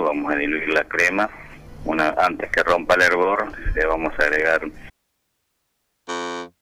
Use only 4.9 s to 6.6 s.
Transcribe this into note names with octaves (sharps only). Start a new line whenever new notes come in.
F2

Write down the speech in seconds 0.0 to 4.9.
Vamos a diluir la crema. Una, antes que rompa el hervor, le vamos a agregar